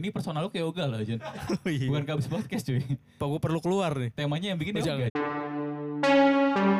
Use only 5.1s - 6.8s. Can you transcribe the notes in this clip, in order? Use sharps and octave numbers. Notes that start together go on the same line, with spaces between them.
D3
C#4
G3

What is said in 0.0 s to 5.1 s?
Ini personal lu kayak yoga loh Jun. Oh, iya. Bukan ke abis podcast cuy. Apa gue perlu keluar nih? Temanya yang bikin Oh, jangan.